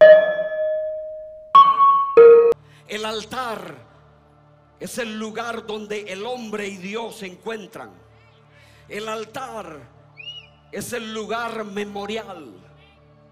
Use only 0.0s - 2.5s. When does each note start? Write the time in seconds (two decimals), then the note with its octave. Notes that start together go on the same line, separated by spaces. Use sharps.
0.01 D#5
1.55 C#6
2.17 A#4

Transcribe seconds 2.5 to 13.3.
El altar es el lugar donde el hombre y Dios se encuentran. El altar es el lugar memorial.